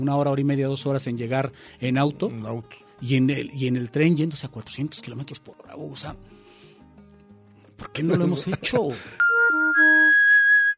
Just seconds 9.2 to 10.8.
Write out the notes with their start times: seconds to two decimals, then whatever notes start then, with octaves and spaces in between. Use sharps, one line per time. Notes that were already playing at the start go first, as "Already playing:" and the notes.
Already playing: F6
9.29 A#4
9.51 D#4
9.74 D#4 G#6